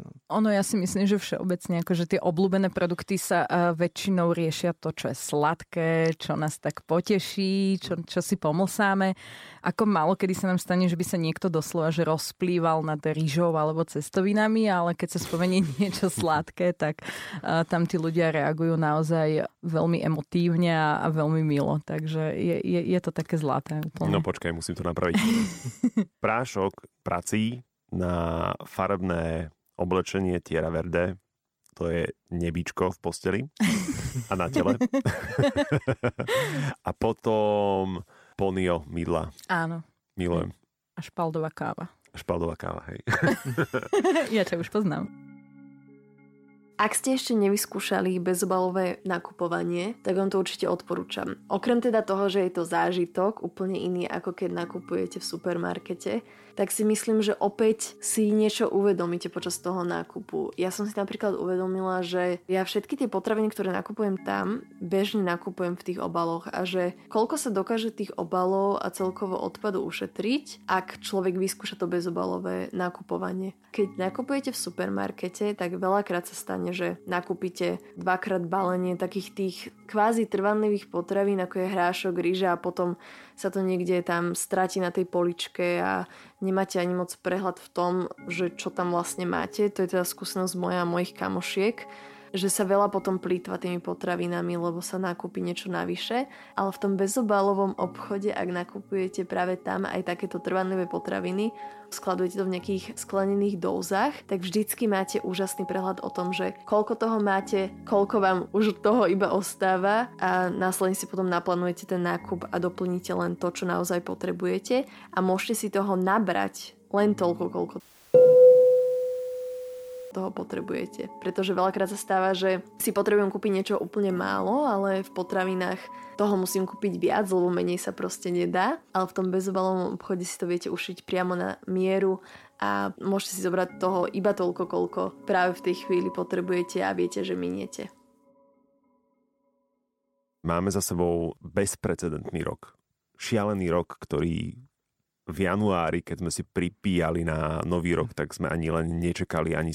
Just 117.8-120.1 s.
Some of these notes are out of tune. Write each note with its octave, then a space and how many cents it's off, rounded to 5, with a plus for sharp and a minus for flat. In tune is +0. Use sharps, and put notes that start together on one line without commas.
B4 +35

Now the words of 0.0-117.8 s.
No. Ono, ja si myslím, že všeobecne akože tie obľúbené produkty sa uh, väčšinou riešia to, čo je sladké, čo nás tak poteší, čo, čo si pomlsáme. Ako málo kedy sa nám stane, že by sa niekto doslova že rozplýval nad rýžou alebo cestou potravinami, ale keď sa spomenie niečo sladké, tak uh, tam tí ľudia reagujú naozaj veľmi emotívne a, a veľmi milo. Takže je, je, je to také zlaté. Úplne. No počkaj, musím to napraviť. Prášok prací na farebné oblečenie Tiera Verde to je nebičko v posteli a na tele. a potom Ponio mydla. Áno. Milujem. A špaldová káva. Špaldová káva, hej. ja ťa už poznám. Ak ste ešte nevyskúšali bezobalové nakupovanie, tak vám to určite odporúčam. Okrem teda toho, že je to zážitok úplne iný ako keď nakupujete v supermarkete, tak si myslím, že opäť si niečo uvedomíte počas toho nákupu. Ja som si napríklad uvedomila, že ja všetky tie potraviny, ktoré nakupujem tam, bežne nakupujem v tých obaloch a že koľko sa dokáže tých obalov a celkovo odpadu ušetriť, ak človek vyskúša to bezobalové nakupovanie. Keď nakupujete v supermarkete, tak veľakrát sa stane, že nakúpite dvakrát balenie takých tých kvázi trvanlivých potravín, ako je hrášok, rýža a potom sa to niekde tam stratí na tej poličke a nemáte ani moc prehľad v tom, že čo tam vlastne máte. To je teda skúsenosť moja a mojich kamošiek že sa veľa potom plýtva tými potravinami, lebo sa nakúpi niečo navyše, ale v tom bezobalovom obchode, ak nakupujete práve tam aj takéto trvanlivé potraviny, skladujete to v nejakých sklenených dózach, tak vždycky máte úžasný prehľad o tom, že koľko toho máte, koľko vám už toho iba ostáva a následne si potom naplánujete ten nákup a doplníte len to, čo naozaj potrebujete a môžete si toho nabrať len toľko, koľko